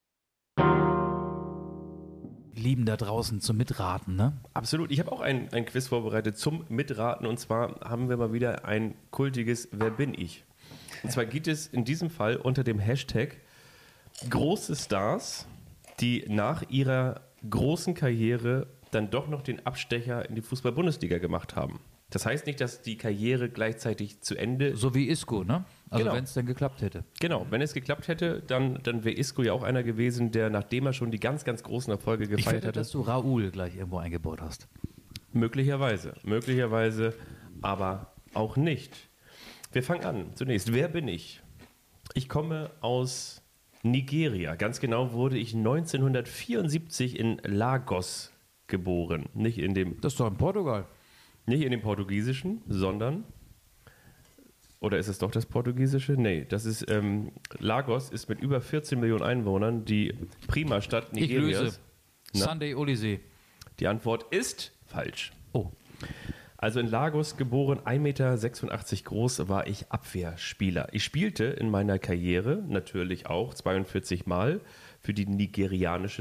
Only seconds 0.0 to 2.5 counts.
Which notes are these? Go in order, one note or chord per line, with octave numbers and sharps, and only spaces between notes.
D#2 D#3 F#3 D#4 F4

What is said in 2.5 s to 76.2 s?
Lieben da draußen zum Mitraten, ne? absolut, ich habe auch ein, ein Quiz vorbereitet zum Mitraten. Und zwar haben wir mal wieder ein kultiges Wer bin ich? Und zwar geht es in diesem Fall unter dem Hashtag große Stars, die nach ihrer großen Karriere dann doch noch den Abstecher in die Fußball-Bundesliga gemacht haben. Das heißt nicht, dass die Karriere gleichzeitig zu Ende So wie Isco, ne? Also Genau. wenn es denn geklappt hätte. Genau, wenn es geklappt hätte, dann, dann wäre Isco ja auch einer gewesen, der nachdem er schon die ganz, ganz großen Erfolge Ich gefeiert finde, hatte. dass du Raoul gleich irgendwo eingebaut hast. Möglicherweise, möglicherweise, aber auch nicht. Wir fangen an. Zunächst, wer bin ich? Ich komme aus Nigeria. Ganz genau wurde ich 1974 in Lagos geboren. Nicht in dem, Das ist doch in Portugal. nicht in dem portugiesischen, sondern oder ist es doch das portugiesische? Nee, das ist ähm, Lagos ist mit über 14 Millionen Einwohnern die Prima-Stadt Ich Nigerias. löse. Na? Sunday Olysee. Die Antwort ist falsch. Oh. Also in Lagos geboren, 1,86 Meter groß, war ich Abwehrspieler. Ich spielte in meiner Karriere natürlich auch 42 Mal für die nigerianische